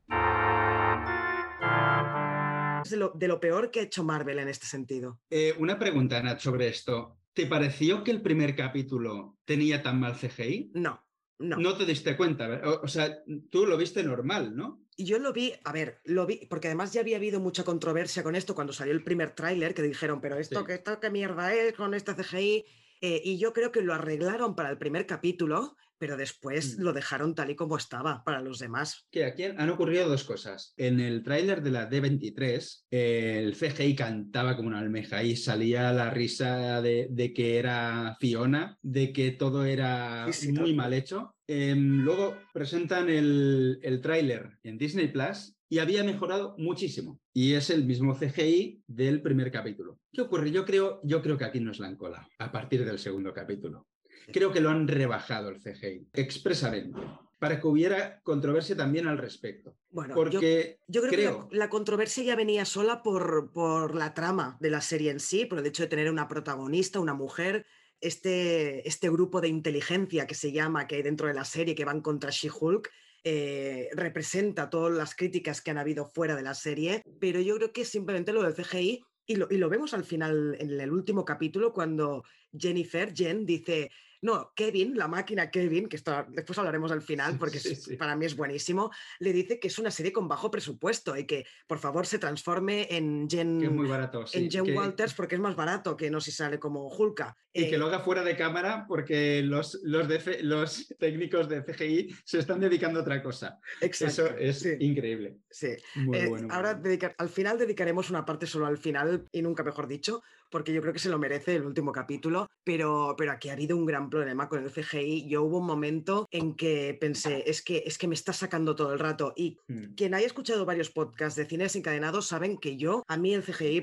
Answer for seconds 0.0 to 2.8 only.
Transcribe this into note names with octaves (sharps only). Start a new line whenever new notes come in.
D#2 G#2 F4 A4 G5 A#5
F4 F#4 A6
A#2 D3 F3 E4 F5 C6
D3 G3 D4